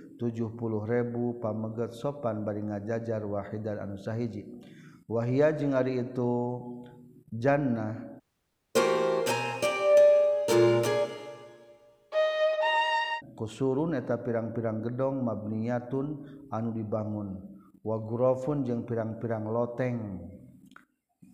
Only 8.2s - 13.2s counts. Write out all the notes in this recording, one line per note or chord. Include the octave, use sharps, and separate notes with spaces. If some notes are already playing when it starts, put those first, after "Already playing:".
E3 A3 F#4 G4 A#4 C5
B2 C4 C5 D#5 G#5 A#5
C4 G4 D5
G#4
A#2 G#3 F4 A4 A#4
C3 D4 G#4
D#5
A#5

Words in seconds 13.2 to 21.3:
kusurun eta pirang-pirang gedong mabniyatun anu dibangun. Wa ghurafun jeung pirang-pirang loteng.